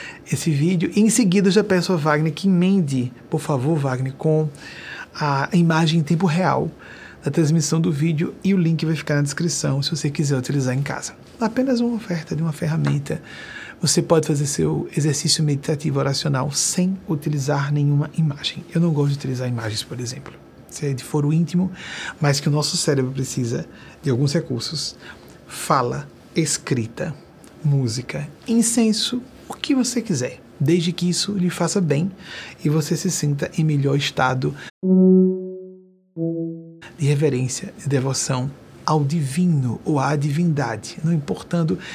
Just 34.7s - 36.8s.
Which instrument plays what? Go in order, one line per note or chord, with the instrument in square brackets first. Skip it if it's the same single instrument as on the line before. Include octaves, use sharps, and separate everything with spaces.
[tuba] F#3
E3